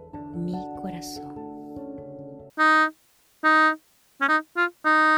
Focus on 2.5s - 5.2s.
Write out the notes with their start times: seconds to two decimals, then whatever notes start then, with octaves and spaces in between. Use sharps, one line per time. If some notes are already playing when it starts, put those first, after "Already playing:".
2.59 D#4
3.44 D#4
4.21 C#4
4.29 D#4
4.56 F4
4.85 D#4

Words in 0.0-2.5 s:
mi corazón.